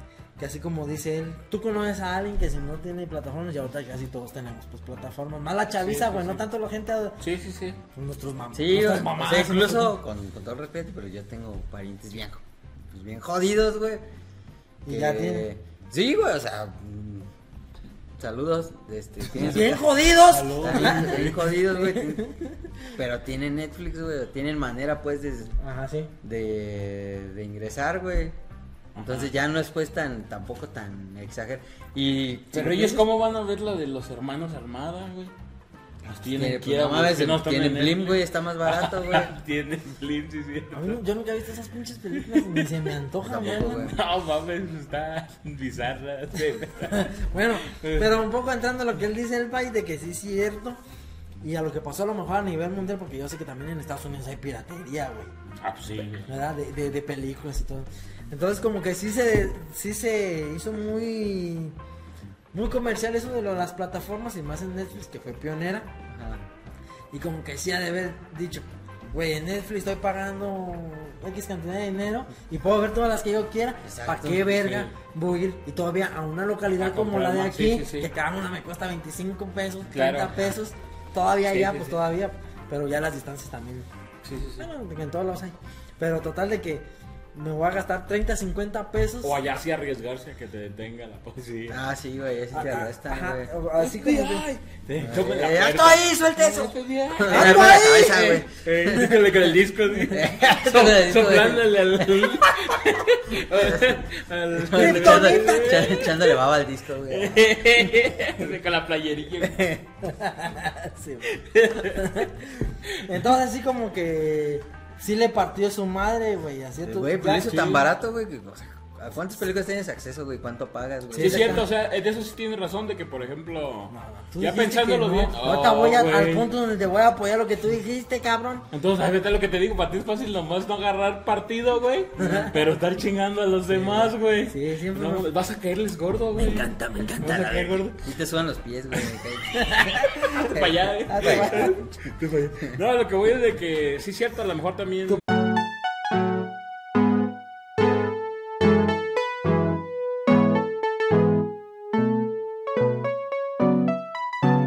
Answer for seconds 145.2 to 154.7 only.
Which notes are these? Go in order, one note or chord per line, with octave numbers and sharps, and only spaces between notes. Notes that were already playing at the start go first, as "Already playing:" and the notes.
A2 F#3 A3 F#5
A5
F#5
G#5
A2 F#3 A3 F#5
G#2 G#3 B3
G#2 G#3 B3 A4
F#2 E3 G#3 A4
A4
B4
F#2 E3 G#3
G#2 E3 G#3 B3 C#5
A4
A4
A4
G#2 E3 G#3 B3 G#4
B2 A3 A4
C#5
B2 A3 B4
C#5
C#5
C#3 F#3 B3 D5
E5
B5
B5
C#3 F#3 B3 A5